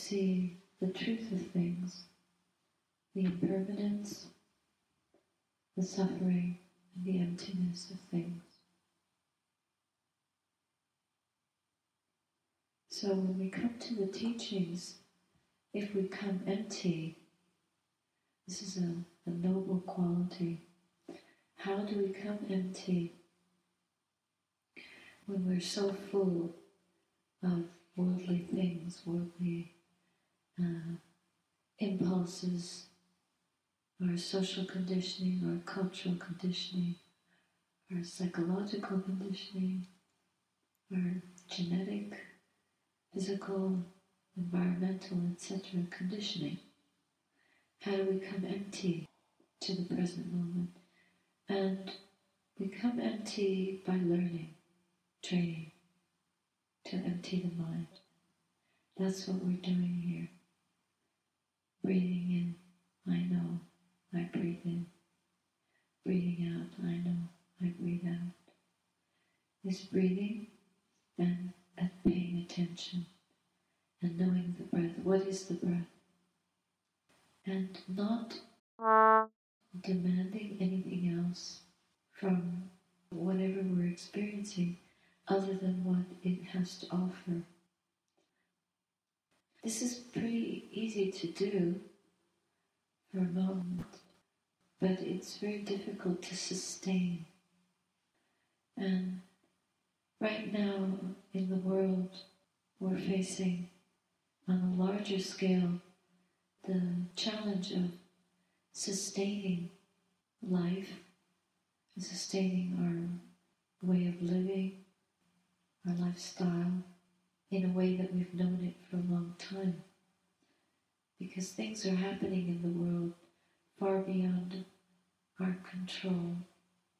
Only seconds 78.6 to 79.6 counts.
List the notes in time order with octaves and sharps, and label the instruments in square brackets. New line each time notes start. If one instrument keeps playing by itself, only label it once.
[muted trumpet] A3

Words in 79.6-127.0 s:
demanding anything else from whatever we're experiencing other than what it has to offer. This is pretty easy to do for a moment, but it's very difficult to sustain. And right now in the world, we're facing on a larger scale the challenge of sustaining life, sustaining our way of living, our lifestyle, in a way that we've known it for a long time. Because things are happening in the world far beyond our control